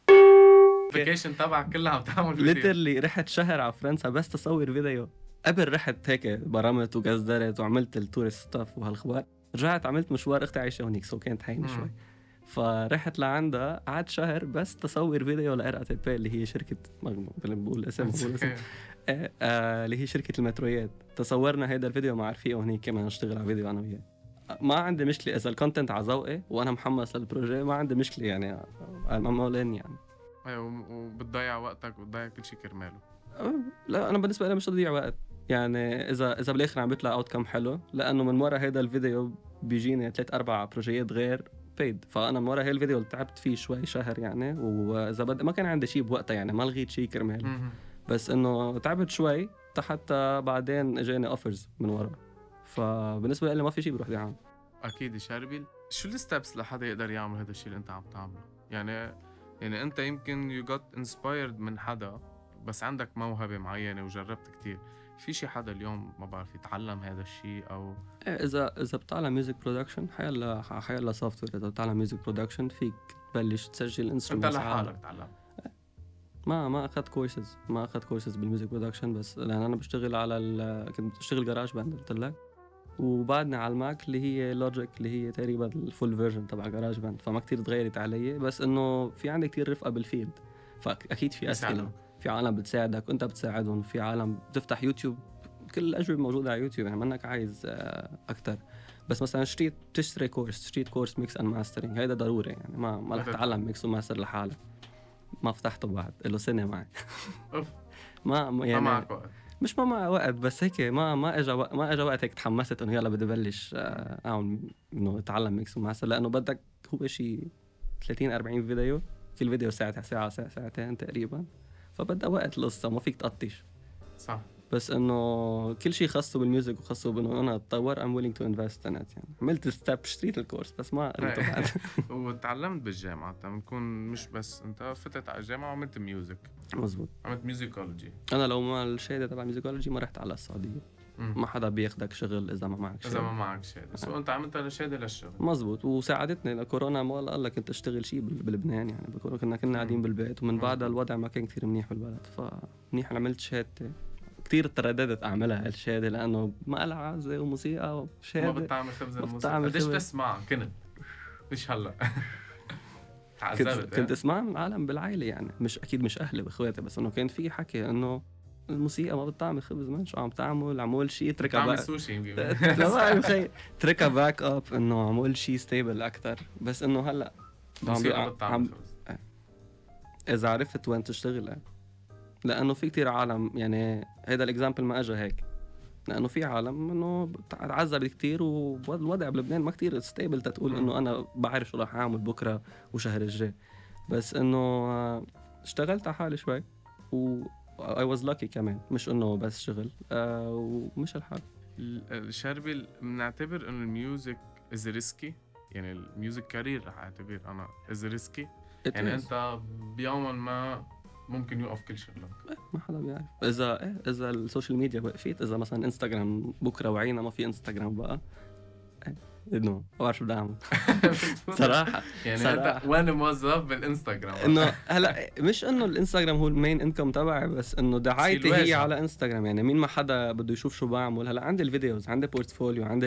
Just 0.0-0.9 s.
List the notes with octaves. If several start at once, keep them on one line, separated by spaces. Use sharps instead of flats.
G4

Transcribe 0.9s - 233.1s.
vacation تبعك كلها عم تعمل فيديو. literally رحت شهر على فرنسا بس تصور فيديو. قبل رحت هيك برمت وقزدرت وعملت ال tourist stuff وهالخبار رجعت عملت مشوار. أختي عايشة هونيك so كانت هينه. شوي. فرحت لعندها قعدت شهر بس تصور فيديو ل RATP اللي هي شركة ما بقول اسم بقول اسم. آه، آه، اللي هي شركة المتروييات. تصورنا هيدا الفيديو مع رفيقه هنيك كمان نشتغل على فيديو أنا وياه. ما عندي مشكلة إذا ال content على ذوقي وأنا محمس لل projet ما عندي مشكلة يعني أنا مولين يعني. وم- وبتضيع وقتك وبتضيع كل شيء كرماله. أه، لا أنا بالنسبة لي مش تضييع وقت. يعني اذا إذا بالآخر عم بيطلع outcome حلو لأنه من ورا هيدا الفيديو بيجيني ثلاث أربع projeيات غير paid فأنا من ورا هي الفيديو اللي تعبت فيه شوي شهر يعني وإذا بد... ما كان عندي شيء بوقتها يعني ما لغيت شيء كرمال. بس إنه تعبت شوي حتى بعدين إجاني offers من ورا. فبالنسبة لي ما في شيء بروح دعم. أكيد شربل شو ال steps لحدا يقدر يعمل هذا الشيء اللي أنت عم تعمله؟ يعني يعني أنت يمكن you got inspired من حدا بس عندك موهبة معينة وجربت كتير. في شي حدا اليوم ما بعرف يتعلم هذا الشيء أو إذا إذا بتعلم music production حيلا حيلا software إذا بتعلم music production فيك تبلش تسجل أنت instruments لحالك تعلم ما ما أخذت كورسز ما أخذت courses بال music production بس لأن أنا بشتغل على ال... كنت بشتغل GarageBand قلت لك. وبعدني على ال Mac اللي هي Logic اللي هي تقريبا ال full version تبع GarageBand فما كتير تغيرت علي. بس إنه في عندي كتير رفقة بال field فأكيد في أسئلة. في عالم بتساعدك وأنت بتساعدهم في عالم بتفتح يوتيوب كل الأجوبة موجودة على يوتيوب يعني منك عايز أكثر بس مثلا اشتريت بتشتري course اشتريت course mix and mastering هيدا ضروري يعني ما ما رح تتعلم mix و master لحالك. ما فتحته بعد له سنه معي أوف. ما ما ما يعني معك وقت. مش ما معي وقت بس هيك ما ما اجى ما اجى وقت هيك تحمست إنه يلا بدي بلش آه، اعمل إنه أتعلم mix و master لأنه بدك هو شيء 30 40 فيديو كل فيديو ساعة ساعة ساعتين تقريبا. فبدها وقت القصة ما فيك تقطش. صح. بس إنه كل شيء خاصه بال music وخاصه بإنه أنا أتطور willing to invest in it يعني. عملت step اشتريت ال course بس ما قريته بعد. وتعلمت بالجامعة لما تكون مش بس أنت فتت على الجامعة وعملت music مزبوط عملت musicology أنا لو ما الشهادة تبع musicology ما رحت على السعودية. ما حدا بياخدك شغل إذا ما معك إذا ما معك شهاده so أنت عملتها لشهاده للشغل. مزبوط. وساعدتني لكورونا ما قال لك أنت اشتغل شيء بلبنان يعني. بكورونا كنا كنا قاعدين بالبيت ومن بعدها الوضع ما كان كثير منيح بالبلد. فمنيح عملت شهادتي. كثير ترددت أعملها هالشهاده لأنه ما لها عازة وموسيقى ما وشهادة. بتعمل خبز ما الموسيقى. قديش. بتسمع؟ كنت. مش هلا. كنت تعذبت كنت أسمع من عالم بالعائلة يعني. مش أكيد مش أهلي واخواتي بس إنه كان في حكي إنه الموسيقى ما بتطعمي خبز man شو عم تعمل؟ عمول شيء اتركها بقى so شي يمكن لا ما اتركها back up إنه عمول شيء stable أكثر بس إنه هلأ عم موسيقى عم بتطعم خبز إذا عرفت وين تشتغل يعني. لأنه في كتير عالم يعني هيدا ال example ما اجى هيك. لأنه في عالم إنه تعذبت كتير والوضع بلبنان ما كتير stable تقول مم. انه أنا بعرف شو رح أعمل بكرة وشهر الجاي. بس إنه آه، اشتغلت على حالي شوي و I was lucky كمان. مش إنه بس شغل. آه ومش الحال. ال- شربل بنعتبر إنه ال music is risky يعني ال music career رح أعتبر أنا is risky يعني is. أنت بيوم ما ممكن يوقف كل شغلك. ما حدا بيعرف. إذا إيه إذا ال social media وقفت إذا مثلا إنستغرام بكرة وعينا ما في إنستغرام بقى. إنه ما بعرف شو بدي أعمل. صراحة. يعني صراحة. وين موظف بالإنستغرام؟ إنه هلا مش إنه الإنستغرام هو ال main income تبعي بس إنه دعايتي هي. على إنستغرام. يعني مين ما حدا بده يشوف شو بعمل هلا عندي ال videos عندي portfolio عندي